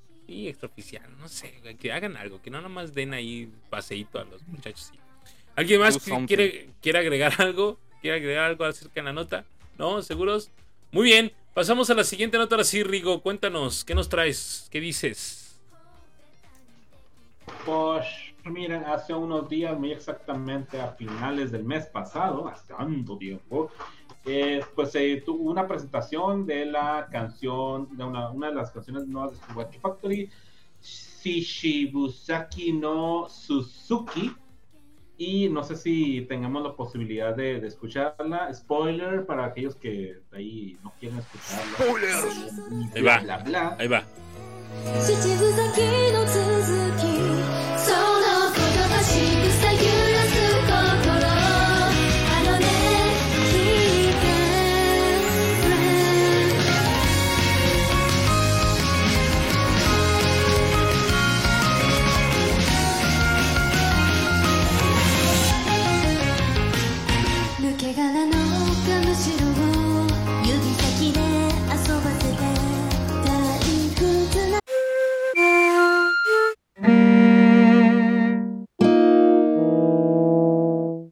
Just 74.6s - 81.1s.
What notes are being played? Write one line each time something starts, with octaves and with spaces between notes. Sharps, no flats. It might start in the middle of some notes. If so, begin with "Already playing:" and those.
C5
F4 D7
F6
A4
G3 A#3
A#3 D#4 F4
E3